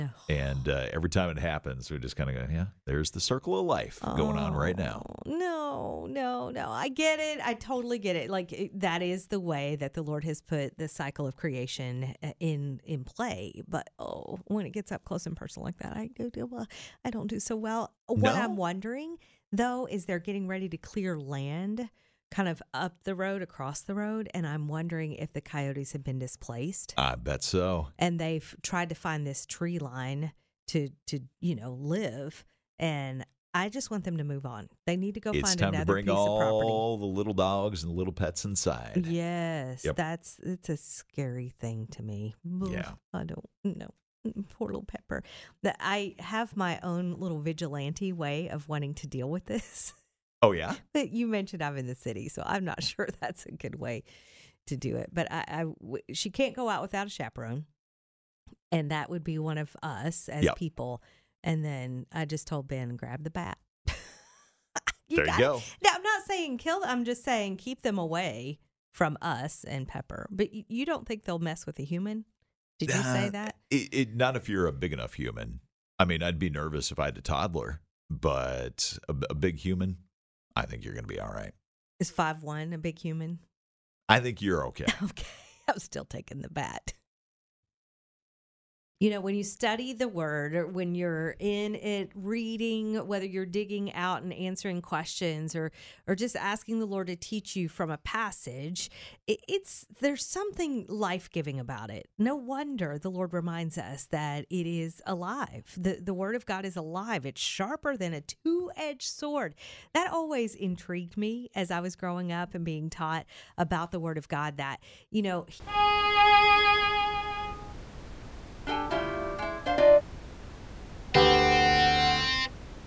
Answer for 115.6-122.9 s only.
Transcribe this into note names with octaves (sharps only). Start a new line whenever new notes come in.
G#4 G#5
D4 G4 A4 G5 G#5
C#3 G3 A3 E4 F4
G#3 E4
D4 C5 F5
D4 D#4 F4 A4 D5 D#5
D2 D3 C4 D4 G4 B4 F#5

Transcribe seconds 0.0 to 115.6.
No. And uh, every time it happens, we just kind of go, yeah, there's the circle of life going on right now. Oh, No, no, no. I get it. I totally get it. Like it, that is the way that the Lord has put the cycle of creation uh, in in play. But oh, when it gets up close and personal like that, I do, do well. I don't do so well. What No? I'm wondering though is they're getting ready to clear land kind of up the road, across the road, and I'm wondering if the coyotes have been displaced I bet so. and they've tried to find this tree line to to you know live and I just want them to move on. They need to go it's find time another to bring piece of property. all the little dogs and little pets inside. Yes, Yep. that's it's a scary thing to me. Yeah. I don't know. Poor little Pepper. That I have my own little vigilante way of wanting to deal with this. Oh yeah. But you mentioned I'm in the city, so I'm not sure that's a good way to do it. But I, I w- she can't go out without a chaperone, and that would be one of us as Yep. people. And then I just told Ben, grab the bat. there got- you go. Now, I'm not saying kill them. I'm just saying keep them away from us and Pepper. But y- you don't think they'll mess with a human? Did you say Uh, that? It, it, not if you're a big enough human. I mean, I'd be nervous if I had a toddler, but a, a big human, I think you're going to be all right. Is five one a big human? I think you're okay. Okay. I'm still taking the bat. You know, when you study the word or when you're in it reading, whether you're digging out and answering questions or or just asking the Lord to teach you from a passage, it, it's there's something life-giving about it. No wonder the Lord reminds us that it is alive. The the word of God is alive. It's sharper than a two-edged sword. That always intrigued me as I was growing up and being taught about the word of God that, you know,